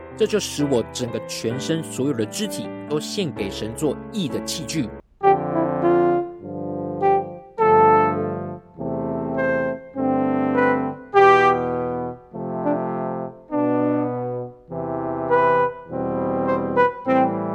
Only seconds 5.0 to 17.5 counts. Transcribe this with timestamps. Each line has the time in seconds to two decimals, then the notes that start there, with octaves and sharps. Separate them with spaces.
5.22 F2 D3 F3 C4 G4
5.52 E4
5.81 F4
6.40 G2 D3 F3
6.99 G4
7.59 G2 D3 F3 A3 A4
8.78 E2 C3 E3 A3 C4
9.37 C5
9.96 G2 D3 A3 C4
10.55 B4
11.14 E2 B2 B3 G4
12.33 C3 F3 A3
12.63 D4
13.51 B2 B3 D4
14.69 E2 C3 E3
15.29 B4
15.88 E2 B2 G3 C4
16.46 C5
16.76 B4
17.06 A2 E3 G3 C4